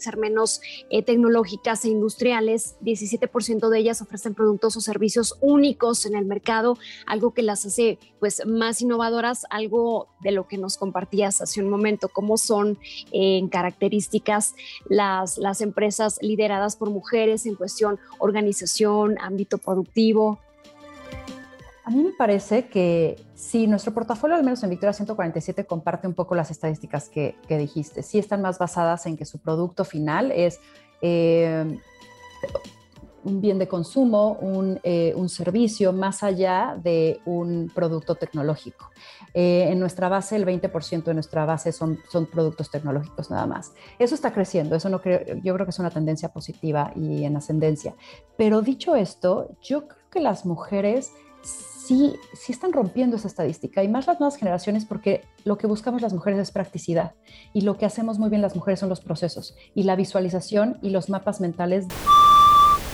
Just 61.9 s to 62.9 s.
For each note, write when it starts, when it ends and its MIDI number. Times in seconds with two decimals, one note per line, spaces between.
62.07 62.72 86